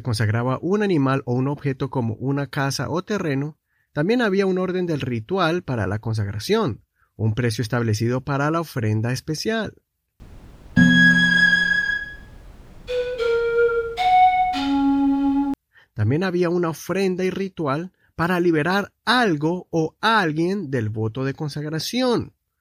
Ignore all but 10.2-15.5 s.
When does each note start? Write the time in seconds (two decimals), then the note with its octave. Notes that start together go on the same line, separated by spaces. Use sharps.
10.77 C3 F3 B3 G#6
12.88 B4
13.18 A#4
13.98 F#5
14.54 C#4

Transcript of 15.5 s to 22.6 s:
También había una ofrenda y ritual para liberar algo o alguien del voto de consagración.